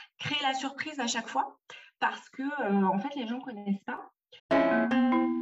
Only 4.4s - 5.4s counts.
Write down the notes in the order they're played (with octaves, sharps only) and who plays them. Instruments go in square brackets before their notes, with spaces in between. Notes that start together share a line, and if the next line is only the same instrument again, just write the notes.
[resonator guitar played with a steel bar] F3 G#3 C#4 E4 [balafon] C4
[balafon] A#3
[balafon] B3 [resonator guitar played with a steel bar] C4
[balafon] E4